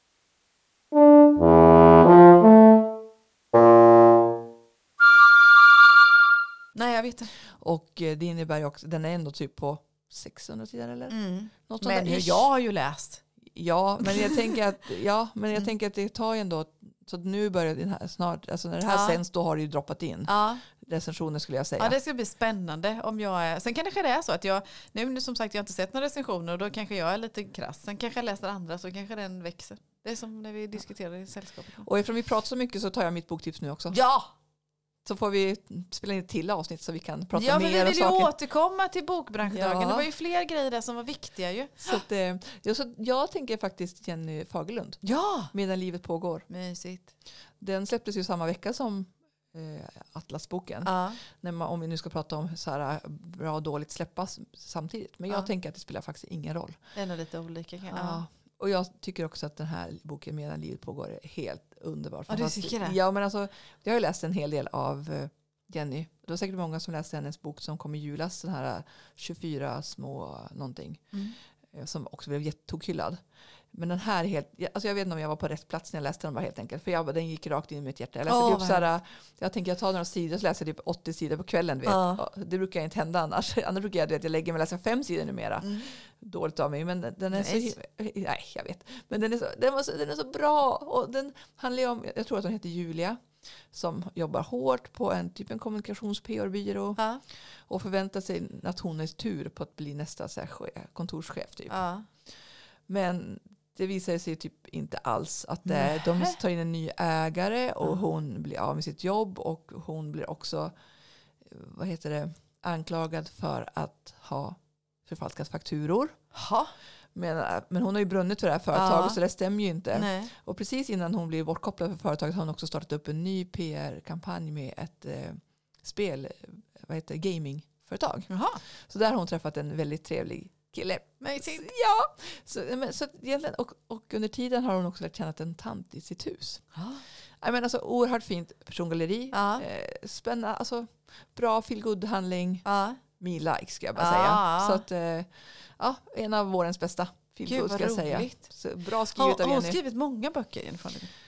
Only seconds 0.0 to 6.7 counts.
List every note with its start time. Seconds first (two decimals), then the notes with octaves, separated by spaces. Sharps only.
0.94 D4
1.38 E2
2.05 F3
2.42 A3
3.54 A#2
5.00 D6 F6